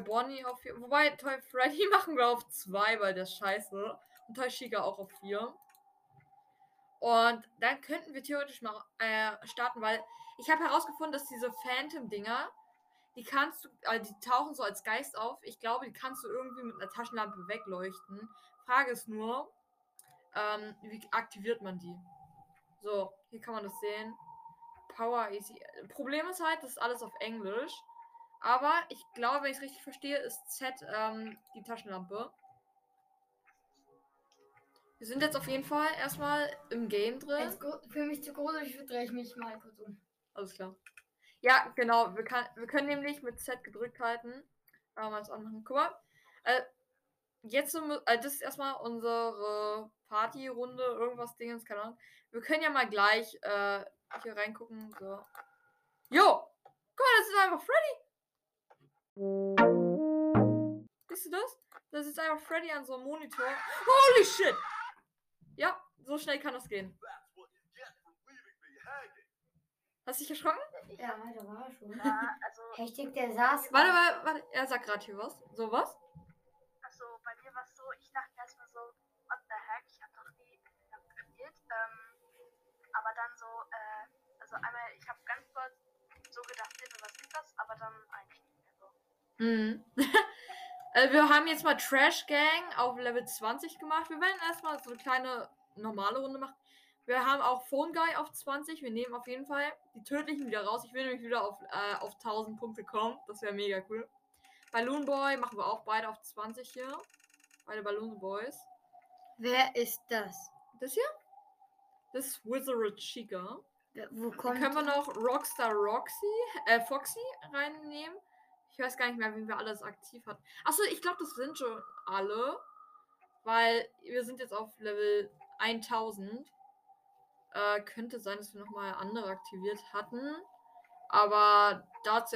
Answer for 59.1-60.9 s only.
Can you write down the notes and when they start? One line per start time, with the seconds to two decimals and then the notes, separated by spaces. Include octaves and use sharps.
59.19 G3
59.58 F3 A#3 D4 F4 A#4 D5
59.97 D#4
60.35 A#2 G#3 C4